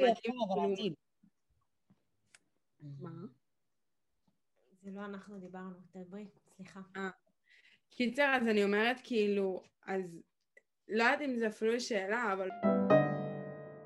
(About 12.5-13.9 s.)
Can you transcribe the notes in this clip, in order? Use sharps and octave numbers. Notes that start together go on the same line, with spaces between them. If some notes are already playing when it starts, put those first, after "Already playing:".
Already playing: F5
G3 B3 E5
D3 D#5